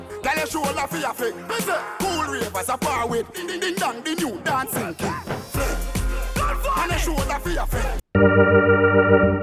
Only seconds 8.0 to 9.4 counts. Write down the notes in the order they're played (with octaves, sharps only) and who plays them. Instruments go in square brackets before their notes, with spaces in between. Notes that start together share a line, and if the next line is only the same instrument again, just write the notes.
[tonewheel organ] G2 G3 A#4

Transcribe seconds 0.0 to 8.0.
Girl, your shoulder for your say, cool ravers a par with ding ding ding dong, the new dancing king. And your shoulder for your flick.